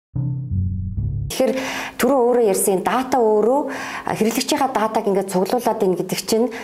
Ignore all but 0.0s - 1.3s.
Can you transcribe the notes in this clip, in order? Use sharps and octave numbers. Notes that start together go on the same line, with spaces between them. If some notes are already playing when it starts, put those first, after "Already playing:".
C3 E3 D4
D#1 F#2
G1 C#2 G#2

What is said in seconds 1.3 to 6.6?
Тэгэхээр түрүү өөрөө ярьсан дата өөрөө хэрэглэгчийнхаа датаг ингээд цуглуулад ийн гэдэг чинь